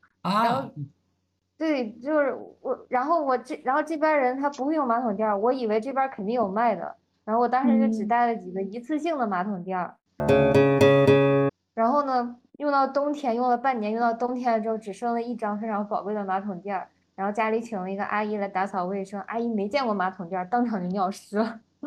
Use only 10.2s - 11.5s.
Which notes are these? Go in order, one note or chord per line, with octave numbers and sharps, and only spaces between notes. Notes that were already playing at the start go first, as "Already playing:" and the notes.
Already playing: D2
C#3
C#3
C#3
C#3